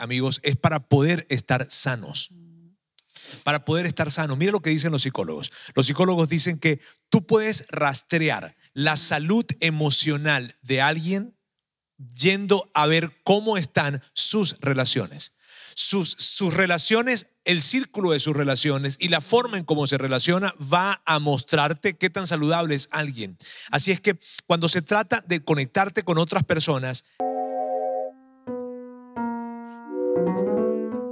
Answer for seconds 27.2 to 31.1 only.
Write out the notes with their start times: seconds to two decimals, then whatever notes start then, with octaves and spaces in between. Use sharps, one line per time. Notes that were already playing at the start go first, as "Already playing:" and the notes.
Already playing: C4 A4 C5 D#5 F#5
28.47 B3
29.16 A#3
29.86 D4 F#4 B4
30.16 F3
30.27 F#3
30.36 G3
30.46 G#3
30.57 A3
30.92 B3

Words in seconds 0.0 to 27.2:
amigos, es para poder estar sanos. Para poder estar sanos. Mira lo que dicen los psicólogos. Los psicólogos dicen que tú puedes rastrear la salud emocional de alguien yendo a ver cómo están sus relaciones. Sus, sus relaciones el círculo de sus relaciones y la forma en cómo se relaciona va a mostrarte qué tan saludable es alguien. Así es que cuando se trata de conectarte con otras personas,